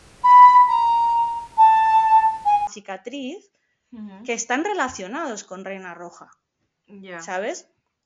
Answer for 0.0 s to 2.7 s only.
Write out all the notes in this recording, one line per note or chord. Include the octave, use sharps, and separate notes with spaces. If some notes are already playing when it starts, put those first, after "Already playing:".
B5
A#5
A5
G#5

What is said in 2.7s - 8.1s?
Cicatriz, que están relacionados con Reina Roja, ¿sabes?